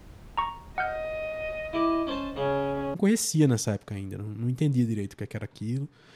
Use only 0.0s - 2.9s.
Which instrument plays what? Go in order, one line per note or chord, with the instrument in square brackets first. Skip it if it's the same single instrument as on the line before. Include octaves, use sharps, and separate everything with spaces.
[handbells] A#5 C#6
[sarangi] D#5 [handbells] F#5 F6 G6
[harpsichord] E4 G4
C#4 C5 A5
[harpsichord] C#3 [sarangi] C#4